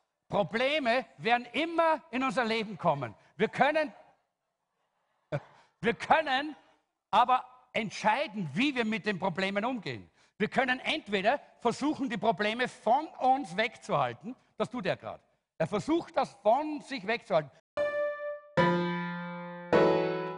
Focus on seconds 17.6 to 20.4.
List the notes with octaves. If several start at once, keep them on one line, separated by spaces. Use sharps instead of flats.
D5
F3 C5 B5
E3 F#3 A4 B4 C#5 D#5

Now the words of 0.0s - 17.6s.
Probleme werden immer in unser Leben kommen. Wir können, wir können aber entscheiden, wie wir mit den Problemen umgehen. Wir können entweder versuchen, die Probleme von uns wegzuhalten. Das tut er gerade. Er versucht, das von sich wegzuhalten.